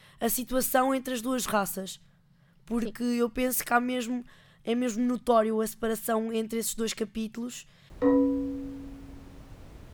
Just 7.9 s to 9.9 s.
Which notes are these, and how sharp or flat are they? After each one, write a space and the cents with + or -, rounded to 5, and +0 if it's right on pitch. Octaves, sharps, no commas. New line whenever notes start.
C#4 -15 B4 +0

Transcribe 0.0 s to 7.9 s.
a situação entre as duas raças. Porque eu penso que há mesmo, é mesmo notório a separação entre esses dois capítulos